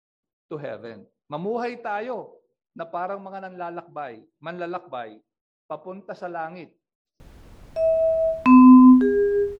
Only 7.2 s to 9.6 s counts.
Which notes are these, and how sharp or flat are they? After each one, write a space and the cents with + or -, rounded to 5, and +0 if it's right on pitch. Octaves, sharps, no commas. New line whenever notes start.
E5 -30
C4 -45
G#4 -40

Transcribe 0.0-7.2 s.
to heaven. Mamuhay tayo na parang mga nanlalakbay, manlalakbay, papunta sa langit